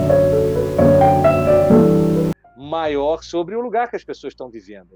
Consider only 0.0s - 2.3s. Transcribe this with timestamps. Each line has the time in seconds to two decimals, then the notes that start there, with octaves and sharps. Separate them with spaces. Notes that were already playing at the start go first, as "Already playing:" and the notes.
Already playing: F#2 D3 E5
0.10 C#5
0.32 A4
0.56 B4
0.78 F#2 D3 C#5
1.01 G5
1.24 E5
1.47 D5
1.70 G2 E3 A4
2.16 B4